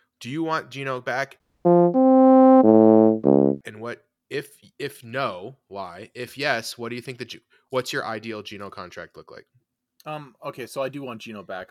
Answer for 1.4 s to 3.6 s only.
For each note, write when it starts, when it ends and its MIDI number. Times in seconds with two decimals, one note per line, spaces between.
1.65 1.87 53
1.95 2.59 60
2.63 3.14 45
3.24 3.50 37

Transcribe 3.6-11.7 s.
And what if if no, why? If yes, what do you think that you what's your ideal Geno contract look like? Um. Okay, so I do want Geno back.